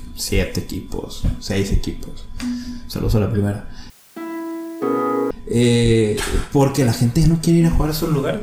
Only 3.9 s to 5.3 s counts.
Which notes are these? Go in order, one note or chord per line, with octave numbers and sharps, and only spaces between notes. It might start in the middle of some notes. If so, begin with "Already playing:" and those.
E4
B2 C#4 G#4 A#4